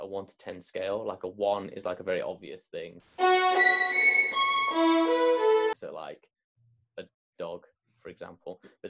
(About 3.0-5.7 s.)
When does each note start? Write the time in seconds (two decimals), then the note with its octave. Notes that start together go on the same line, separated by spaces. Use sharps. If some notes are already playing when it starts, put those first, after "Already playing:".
3.21 F#4
3.58 B6
3.94 C#7
4.34 C#6
4.73 E4
5.09 B4
5.40 A4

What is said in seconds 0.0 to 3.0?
a one to ten scale. Like a one is like a very obvious thing.